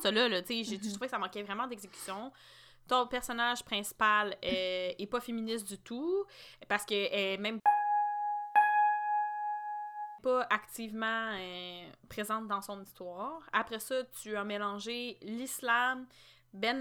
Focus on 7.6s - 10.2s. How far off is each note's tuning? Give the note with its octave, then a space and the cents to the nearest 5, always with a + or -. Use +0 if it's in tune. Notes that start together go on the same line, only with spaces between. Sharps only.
G#5 +0
G#5 +10